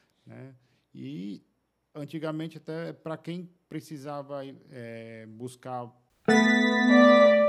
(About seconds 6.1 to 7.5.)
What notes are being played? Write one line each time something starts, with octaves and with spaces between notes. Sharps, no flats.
A3 B3 A6 B6
D5